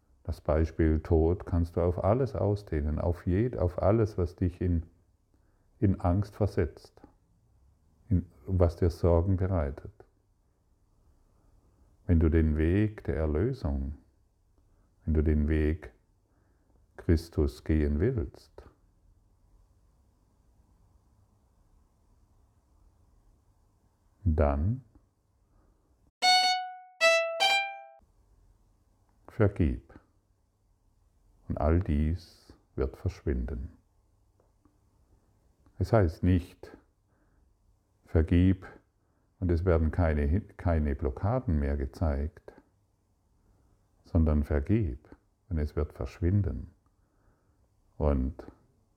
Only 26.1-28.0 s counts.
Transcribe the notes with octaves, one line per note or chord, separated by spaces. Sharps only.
F#5
E5
G5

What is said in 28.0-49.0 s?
vergib. Und all dies wird verschwinden. Es heißt nicht, vergib und es werden keine, keine Blockaden mehr gezeigt sondern vergib und es wird verschwinden. Und